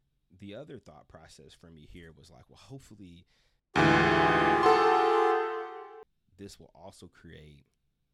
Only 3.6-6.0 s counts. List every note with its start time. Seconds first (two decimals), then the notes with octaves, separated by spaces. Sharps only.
3.76 D2 G#2 E3 F4 G4 G#4
4.63 A4 F#5 C6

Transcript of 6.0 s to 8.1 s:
this will also create